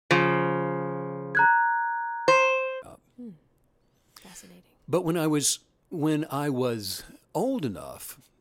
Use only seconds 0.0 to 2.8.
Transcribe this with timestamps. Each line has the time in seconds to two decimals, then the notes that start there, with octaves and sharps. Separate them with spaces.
0.11 C#3 F3
1.35 A#5 F#6 G#6
2.28 C5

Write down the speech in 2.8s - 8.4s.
up. Hmm. Fascinating. But when I was when I was old enough